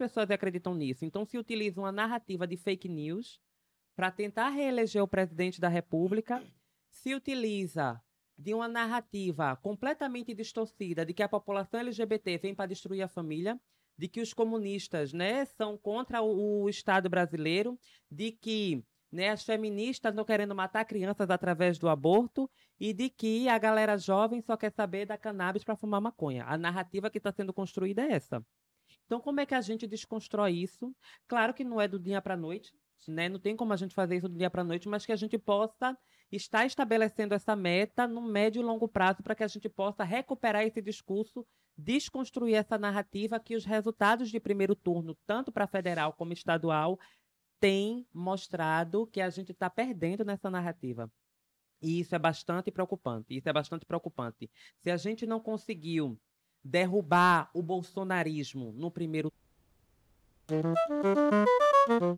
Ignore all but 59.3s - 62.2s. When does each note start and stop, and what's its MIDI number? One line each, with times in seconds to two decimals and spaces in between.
60.50 60.60 51
60.63 60.73 52
60.75 60.84 76
60.89 60.98 62
61.03 61.11 55
61.15 61.30 62
61.31 61.41 56
61.46 61.58 71
61.60 61.69 74
61.73 61.83 73
61.89 61.98 58
62.00 62.11 53